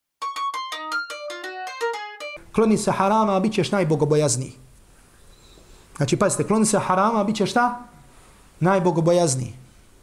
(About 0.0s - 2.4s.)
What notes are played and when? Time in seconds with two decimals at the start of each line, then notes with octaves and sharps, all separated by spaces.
0.22 C#6
0.36 C#6
0.54 C6
0.72 D#4
0.92 F6
1.10 D5
1.30 F4
1.44 F#4
1.67 C5
1.81 A#4
1.93 G#4
2.20 D5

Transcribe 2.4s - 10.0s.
kloni se harama, bit ćeš najbogobojazniji. Znači, pazite, kloni se harama, bit ćeš šta? najbogobojazniji.